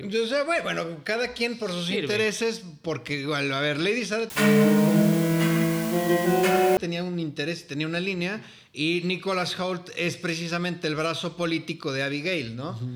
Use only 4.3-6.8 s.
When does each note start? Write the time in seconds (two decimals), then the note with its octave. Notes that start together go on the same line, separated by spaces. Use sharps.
4.37 D3 G#3
4.63 D#3
4.89 E3
5.40 A3
5.92 F3
6.09 F3
6.26 F#3
6.43 F#3 G3